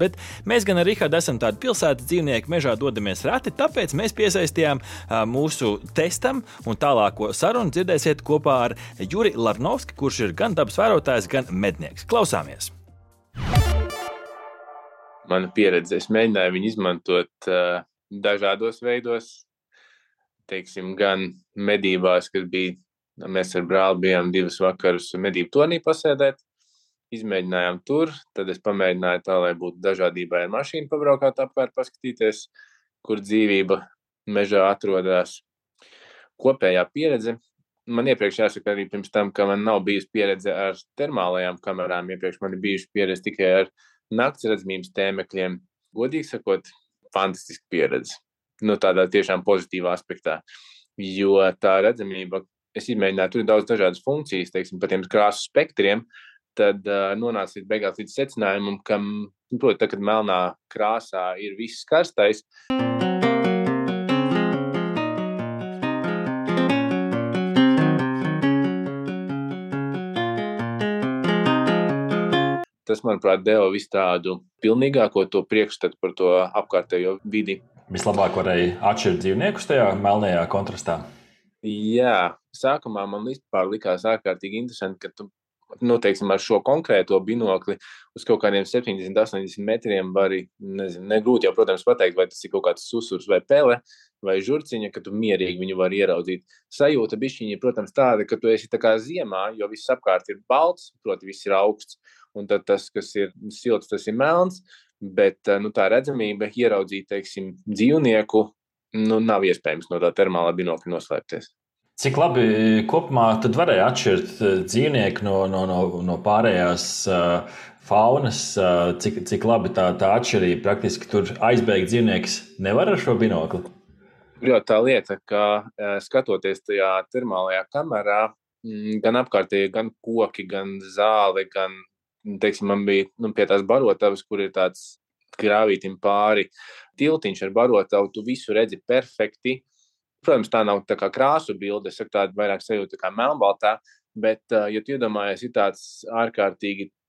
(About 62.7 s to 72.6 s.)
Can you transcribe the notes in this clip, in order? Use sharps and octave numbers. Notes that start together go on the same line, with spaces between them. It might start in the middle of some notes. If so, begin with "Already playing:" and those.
Already playing: C4
A#2
F#3
C3 A#3
F#3
C3
F#3
C#3 C4
F3 G#3
C#3
F3 G#3
A#2 D#4
F#3
A#2
F#3
C3 D#4
F3 G#3
C3
F3 G#3
C4
A#2 C#4
F#3
A#2
F#3
C3 C4
D#3 F#3
C3
D#3 F#3
C#3 C#4
F#3
C#3
F#3
C#3
F#3
C#3
F#3
A#2 F4
G#3
A#2
G#3
C3
F3 G#3
C3 D#4
F3 G#3
C#3
F3 G#3
C#3 F4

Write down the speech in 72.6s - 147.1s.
tas, manuprāt, deva visu tādu pilnīgāko to priekšstatu par to apkārtējo vidi. Vislabāk varēja atšķirt dzīvniekus tajā melnajā kontrastā. Jā, sākumā man vispār likās ārkārtīgi interesanti, ka tu, nu, teiksim, ar šo konkrēto binokli uz kaut kādiem 70, 80 metriem vari, nezinu, negrūti jau, protams, pateikt, vai tas ir kaut kāds susurs vai pele vai žurciņa, ka tu mierīgi viņu vari ieraudzīt. Sajūta bišķiņa, protams, tāda, ka tu esi tā kā ziemā, jo viss apkārt ir balts, proti, viss ir augsts, un tad tas, kas ir silts, tas ir melns, bet, nu, tā redzamība ieraudzīt, teiksim, dzīvnieku nu, nav iespējams no tā termālā binokļa noslēpties. Cik labi kopumā varēja atšķirt eh, dzīvnieku no, no, no, no pārējās uh, faunas, uh, cik, cik labi tā, tā atšķirība praktiski tur aizbēgt dzīvnieks nevar ar šo binokli? Jā, tā lieta, ka skatoties tajā termālajā kamerā, mm, gan apkārtēji, gan koki, gan zāli, gan, teiksim, man bija nu, pie tās barotavas, kur ir tāds grāvītim pāri tiltiņš ar barotavu, tu visu redzi perfekti. Protams, tā nav tā kā krāsu bilde, es tādu vairāk sajūtu kā melnbaltā, bet, ja tu iedomājies, ir tāds ārkārtīgi